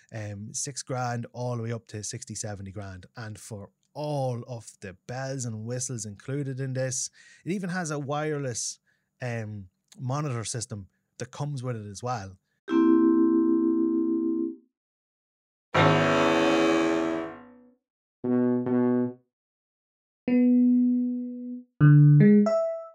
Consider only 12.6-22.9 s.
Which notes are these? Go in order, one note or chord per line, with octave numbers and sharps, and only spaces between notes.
A#3 C4 E4 G4
G#1 E2 B3 C#4 E4
B2
B2
B3
D3
G#3
E5